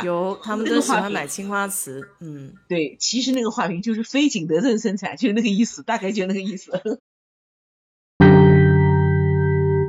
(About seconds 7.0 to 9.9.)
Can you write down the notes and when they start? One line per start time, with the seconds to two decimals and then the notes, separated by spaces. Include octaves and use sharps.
8.20 F#2 D3 G4 A#5 G6 B6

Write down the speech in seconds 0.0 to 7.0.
有，他们都喜欢买青花瓷。嗯，对，其实那个花瓶就是非景德镇生产，就是那个意思，大概就那个意思。